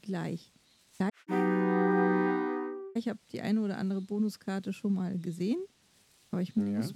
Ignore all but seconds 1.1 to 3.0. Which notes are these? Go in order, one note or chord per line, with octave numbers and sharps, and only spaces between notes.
F#3 B3 D#4 G4